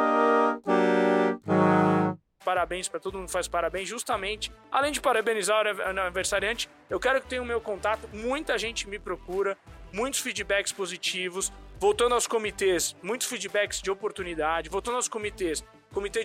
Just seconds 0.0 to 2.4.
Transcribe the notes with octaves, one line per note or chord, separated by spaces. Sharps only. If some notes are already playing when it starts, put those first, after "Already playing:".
Already playing: A#3 D4 G4 A#4 D#5
F#3 A#3 D4 G4
G#2 D#3 F#3